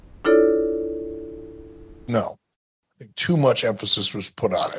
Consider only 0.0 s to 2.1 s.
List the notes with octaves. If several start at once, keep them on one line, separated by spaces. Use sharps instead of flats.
D4 E4 F4 A4 C#5 D5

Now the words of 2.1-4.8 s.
No. I think too much emphasis was put on it.